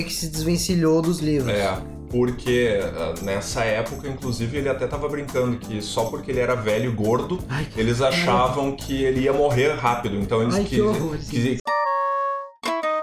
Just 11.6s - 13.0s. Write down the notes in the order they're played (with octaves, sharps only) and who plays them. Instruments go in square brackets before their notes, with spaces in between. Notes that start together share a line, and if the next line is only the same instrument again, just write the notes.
[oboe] D5 [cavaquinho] A#5
[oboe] C#5
[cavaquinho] E4 C5 C#6
[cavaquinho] D#4 [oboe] D#5